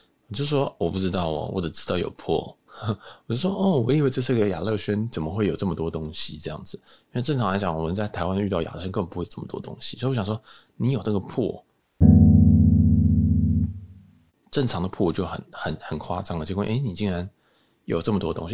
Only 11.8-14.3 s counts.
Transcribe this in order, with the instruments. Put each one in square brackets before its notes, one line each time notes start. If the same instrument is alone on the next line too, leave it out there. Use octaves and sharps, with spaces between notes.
[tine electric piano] E2 G2 D#3 G3 A3 B3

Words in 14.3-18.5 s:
正常的破就很很很夸张了，结果诶，你竟然有这么多东西！